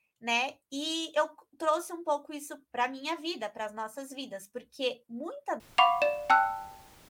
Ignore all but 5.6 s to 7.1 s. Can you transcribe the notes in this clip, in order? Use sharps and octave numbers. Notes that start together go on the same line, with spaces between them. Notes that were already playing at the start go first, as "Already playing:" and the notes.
F5 F#5 B5 C#6 D6 F7
D5 E7
G5 A5 E6 F#6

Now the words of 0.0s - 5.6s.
né? E eu trouxe um pouco isso para minha vida, para as nossas vidas, porque muitas